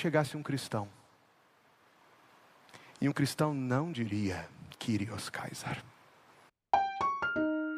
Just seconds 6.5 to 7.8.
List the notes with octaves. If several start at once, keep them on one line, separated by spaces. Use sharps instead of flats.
G5
C#6
F6
D#4